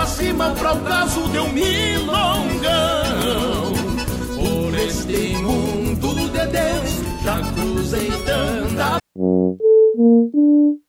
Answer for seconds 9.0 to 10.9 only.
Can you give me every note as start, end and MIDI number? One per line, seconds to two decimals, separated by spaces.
9.18 9.49 42
9.62 9.91 69
9.97 10.23 58
10.35 10.70 62